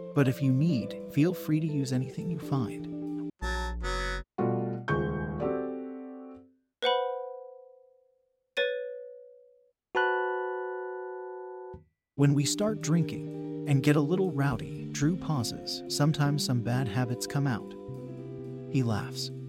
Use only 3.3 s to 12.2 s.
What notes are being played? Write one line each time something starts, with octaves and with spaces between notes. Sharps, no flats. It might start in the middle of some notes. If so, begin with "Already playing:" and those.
A#1 F#3 A5
F#1 F#3 B3
B2 G3 A3 F4 F#4
D#1 C#2 G#3 C#6 G6
C4 F#4 G4 A4 D5
B4 C5 F#5 B5
B4 C#5 A6 D#7
F#4 B4 C5 A5 B5 F#6